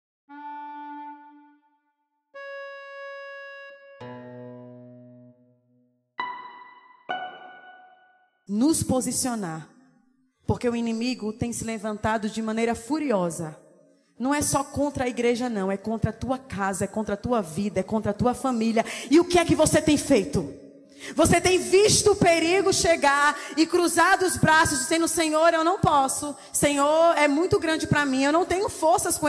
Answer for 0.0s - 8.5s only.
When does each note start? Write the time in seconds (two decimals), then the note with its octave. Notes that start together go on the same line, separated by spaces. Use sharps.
0.30 D4
2.35 C#5
4.01 B2
6.20 B5
7.10 F#5